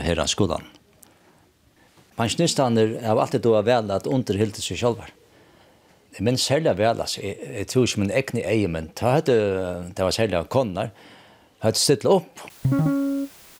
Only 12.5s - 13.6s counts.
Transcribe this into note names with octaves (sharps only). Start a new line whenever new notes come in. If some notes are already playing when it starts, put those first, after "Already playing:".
C3
C#4
D#3
C#4